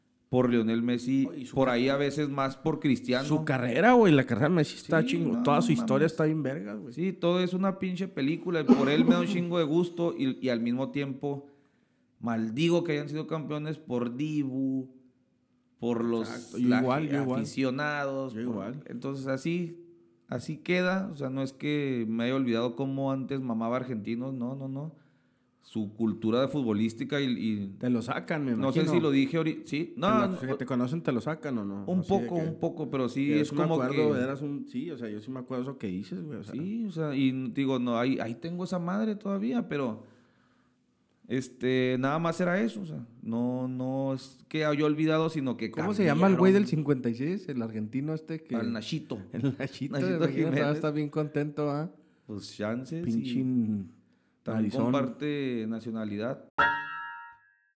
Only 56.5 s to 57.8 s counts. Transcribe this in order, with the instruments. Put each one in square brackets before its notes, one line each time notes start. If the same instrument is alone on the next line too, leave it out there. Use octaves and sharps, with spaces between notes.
[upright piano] A#5 E6 F6 G6 G#6 A#6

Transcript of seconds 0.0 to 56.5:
por Lionel Messi. Oh, por ahí a veces más por Cristiano. Su carrera, güey, la carrera de Messi está Sí, chingo. no, Toda su historia está bien verga, güey. Sí, todo es una pinche película. Por él me da un chingo de gusto. Y, y al mismo tiempo, maldigo que hayan sido campeones por Dibu, por los igual, yo igual. aficionados. Yo por- igual. Entonces, así, así queda. O sea, no es que me haya olvidado cómo antes mamaba argentinos. No, no, no. Su cultura de futbolística y. y- Te lo sacan, me no sé imagino. si lo dije ahorita. Sí, Te no, lo- que te conocen, te lo sacan o no. un Así poco, que- un poco, pero sí es sí me como acuerdo, que. eras un... Sí, o sea, yo sí me acuerdo eso que dices, güey. O sea, Sí, o sea, y digo, no, ahí, ahí tengo esa madre todavía, pero este, nada más era eso, o sea, no, no es que haya olvidado, sino que ¿Cómo se llama el güey del cambiaron 56? El argentino este que... Al Nachito. El Nachito, Nachito Jiménez. está bien contento, ¿ah? Pues chances. Pinche y también comparte nacionalidad.